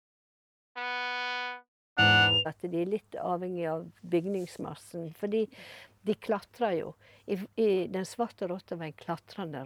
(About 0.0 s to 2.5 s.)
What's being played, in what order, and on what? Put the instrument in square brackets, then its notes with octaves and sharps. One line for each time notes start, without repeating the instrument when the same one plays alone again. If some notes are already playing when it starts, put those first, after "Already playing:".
[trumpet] B3
[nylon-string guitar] E2 G#2 E3 [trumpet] D4 [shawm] F#5 [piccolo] F7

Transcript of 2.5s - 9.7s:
at de er litt avhengig av bygningsmassen. Fordi de klatrer jo. I, i den svarte rotta var en klatrende